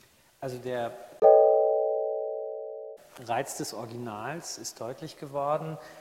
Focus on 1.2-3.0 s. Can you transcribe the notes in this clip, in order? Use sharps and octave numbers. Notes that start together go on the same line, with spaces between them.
A4 B4 C#5 D#5 G5